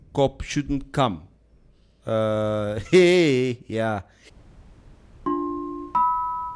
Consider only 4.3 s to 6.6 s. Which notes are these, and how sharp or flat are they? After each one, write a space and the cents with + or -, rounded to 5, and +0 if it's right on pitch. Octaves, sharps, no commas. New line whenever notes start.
D4 +0 F4 +0 C6 +20
B5 +0 E6 -35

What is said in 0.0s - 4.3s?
cop shouldn't come. Uh, hey, yeah,